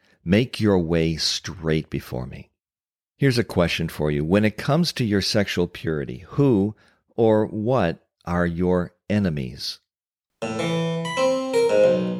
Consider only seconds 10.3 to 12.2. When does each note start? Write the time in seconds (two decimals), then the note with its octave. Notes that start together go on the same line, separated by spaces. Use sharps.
10.42 A2
10.59 E3
11.05 B5
11.17 C4
11.54 A#4
11.70 G#2
11.84 B1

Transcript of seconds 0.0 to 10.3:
Make your way straight before me. Here's a question for you. When it comes to your sexual purity, who or what are your enemies?